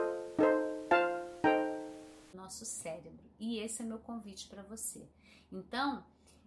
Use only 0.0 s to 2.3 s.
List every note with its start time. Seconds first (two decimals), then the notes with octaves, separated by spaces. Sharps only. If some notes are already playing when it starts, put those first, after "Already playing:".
Already playing: F4 A4 C5 D#5
0.39 D#4 A4 C5
0.91 F4 C5 F5 A5
1.44 D#4 A4 C5 G5 A#5